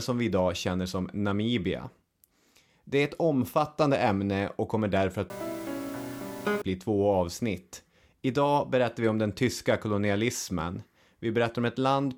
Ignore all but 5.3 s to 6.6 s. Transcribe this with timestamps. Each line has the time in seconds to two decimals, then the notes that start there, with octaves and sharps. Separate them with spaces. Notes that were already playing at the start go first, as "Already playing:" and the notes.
Already playing: B2 G3
5.40 E4
5.67 C#4
5.94 B2
6.21 G3
6.47 G#3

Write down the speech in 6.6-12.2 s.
bli två avsnitt. Idag berättar vi om den tyska kolonialismen. Vi berättar om ett land